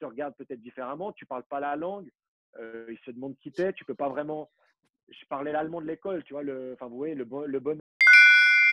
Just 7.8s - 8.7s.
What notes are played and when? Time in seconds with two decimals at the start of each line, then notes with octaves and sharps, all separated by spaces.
8.01 C7
8.07 F#6
8.13 D7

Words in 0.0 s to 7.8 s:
te regardent peut-être différemment. Tu ne parles pas la langue, euh, ils se demandent qui t'es. Tu peux pas vraiment. Je parlais l'allemand de l'école, tu vois, le, enfin, vous voyez, le, bon, le bon